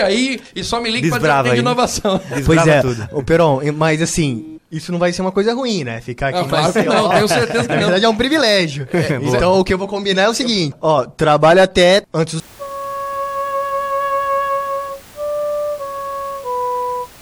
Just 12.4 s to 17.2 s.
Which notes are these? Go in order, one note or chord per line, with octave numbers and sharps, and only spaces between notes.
C#5
D5
C#5
B4